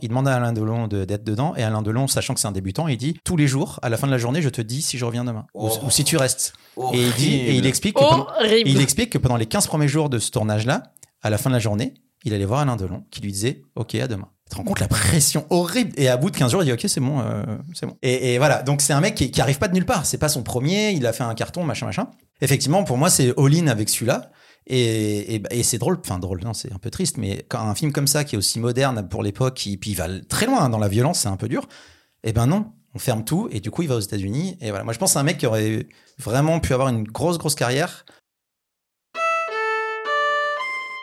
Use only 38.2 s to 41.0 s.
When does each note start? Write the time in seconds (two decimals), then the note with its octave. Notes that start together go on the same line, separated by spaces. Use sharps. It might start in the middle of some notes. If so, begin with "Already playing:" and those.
39.14 E5
39.50 A4
40.05 D5
40.58 C6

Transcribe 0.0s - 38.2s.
Il demande à Alain Delon de- d'être dedans et Alain Delon, sachant que c'est un débutant, il dit tous les jours à la fin de la journée, je te dis si je reviens demain ou, Oh. ou si tu restes. Et il dit et il Horrible. explique que pendant, il explique que pendant les 15 premiers jours de ce tournage-là, à la fin de la journée, il allait voir Alain Delon qui lui disait OK à demain. Tu te rends compte la pression horrible et à bout de 15 jours il dit OK c'est bon euh, c'est bon. Et, voilà donc c'est un mec qui, qui arrive pas de nulle part. C'est pas son premier. Il a fait un carton machin machin. Effectivement pour moi c'est all-in avec celui-là. Et, et, et c'est drôle, enfin drôle, non, c'est un peu triste, mais quand un film comme ça, qui est aussi moderne pour l'époque, qui puis il va très loin hein, dans la violence, c'est un peu dur. Eh ben non, on ferme tout et du coup il va aux États-Unis. Et voilà, moi je pense à un mec qui aurait vraiment pu avoir une grosse grosse carrière